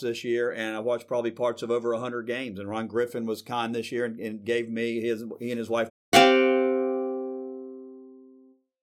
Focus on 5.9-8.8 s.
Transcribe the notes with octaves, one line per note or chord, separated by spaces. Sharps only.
C4 G4 F5 F#5